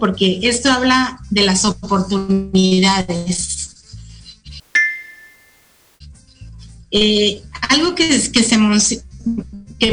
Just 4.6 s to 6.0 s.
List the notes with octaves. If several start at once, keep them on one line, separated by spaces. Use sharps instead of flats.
A6 C7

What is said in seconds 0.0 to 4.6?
porque esto habla de las oportunidades.